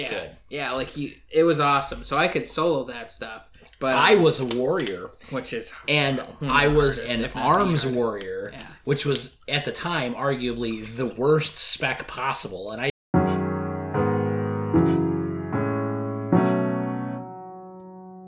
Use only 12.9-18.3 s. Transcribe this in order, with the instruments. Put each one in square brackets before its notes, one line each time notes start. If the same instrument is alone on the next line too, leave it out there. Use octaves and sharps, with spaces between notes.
[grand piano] F#2 D#3 G#3 C#4 [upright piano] F#3
[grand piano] G#2 D#3 G#3 B3
[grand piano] F#2 C#3 F#3 [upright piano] E3
[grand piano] A2 G#3 C#4
[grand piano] B2 A3 C#4 [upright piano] F#3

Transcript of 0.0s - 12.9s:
yeah, good. yeah, like you, it was awesome. So I could solo that stuff. But I was a warrior, which is and I was an if not the arms warrior, Yeah. which was at the time arguably the worst spec possible, and I